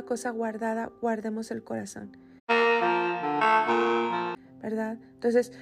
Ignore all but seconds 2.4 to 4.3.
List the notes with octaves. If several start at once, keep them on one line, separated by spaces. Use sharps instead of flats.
A#3
F3
D3
A3
A#2
F3